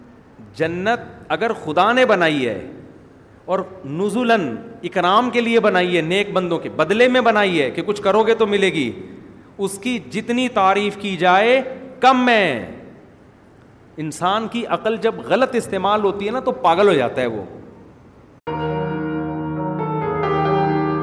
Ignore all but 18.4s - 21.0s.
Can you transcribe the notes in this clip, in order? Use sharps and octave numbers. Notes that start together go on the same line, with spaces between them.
D#2 A#4
F#3
D#3
D#2
D#2
F#3
D#3 A4
D#2 G#4
D#2 G4
F#3 G4
D#3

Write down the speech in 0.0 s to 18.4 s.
جنت اگر خدا نے بنائی ہے اور نزولن اکرام کے لیے بنائی ہے نیک بندوں کے بدلے میں بنائی ہے کہ کچھ کرو گے تو ملے گی اس کی جتنی تعریف کی جائے کم میں انسان کی عقل جب غلط استعمال ہوتی ہے نا تو پاگل ہو جاتا ہے وہ